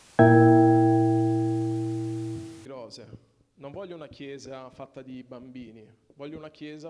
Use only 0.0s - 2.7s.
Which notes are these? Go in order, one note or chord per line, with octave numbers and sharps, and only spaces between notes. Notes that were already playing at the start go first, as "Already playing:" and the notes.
A#2 E4 A#4 E5 G5 G#6